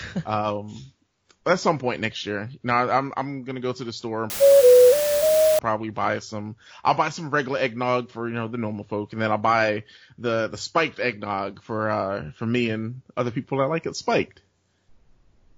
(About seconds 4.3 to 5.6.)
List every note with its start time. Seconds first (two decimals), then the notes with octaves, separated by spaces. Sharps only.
4.40 C#5
4.62 B4
4.92 D5
5.22 D#5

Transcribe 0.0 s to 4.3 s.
um, at some point next year, now I'm, I'm going to go to the store and